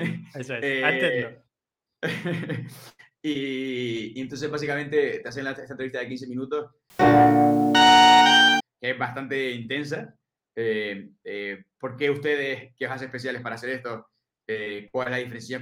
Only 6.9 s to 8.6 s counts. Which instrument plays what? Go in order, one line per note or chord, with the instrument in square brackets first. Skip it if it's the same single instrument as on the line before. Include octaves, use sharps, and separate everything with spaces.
[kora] A#2 D3 F#4
[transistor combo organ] F#5 A#5
G5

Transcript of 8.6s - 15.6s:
que es bastante intensa. Eh, eh, ¿Por qué ustedes, qué os hace especiales para hacer esto? ¿Cuál es la diferencia?